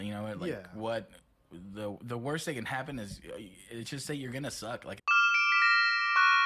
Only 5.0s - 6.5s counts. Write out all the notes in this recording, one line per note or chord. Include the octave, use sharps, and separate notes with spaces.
D6 F6 E7
D7
B6
A#6
C#6 F#6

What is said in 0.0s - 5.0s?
You know what? Like Yeah. what the the worst that can happen is uh, it's just say you're gonna suck like